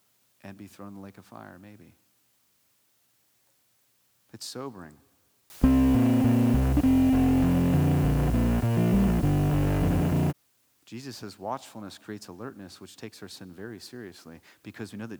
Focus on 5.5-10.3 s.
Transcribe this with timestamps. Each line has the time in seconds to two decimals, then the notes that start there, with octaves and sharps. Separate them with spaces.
5.63 C2 C4
5.94 A#2
6.24 A#2
6.54 C2
6.77 D4
6.83 F1 C4
7.13 F1
7.43 F2
7.73 D3
8.03 A#1
8.33 A#2
8.63 A#2
8.77 F3
8.92 A#1 G3
9.07 F3
9.23 G1 D3
9.53 G1
9.82 F2
10.12 D3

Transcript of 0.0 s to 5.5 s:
and be thrown in the lake of fire, maybe. It's sobering.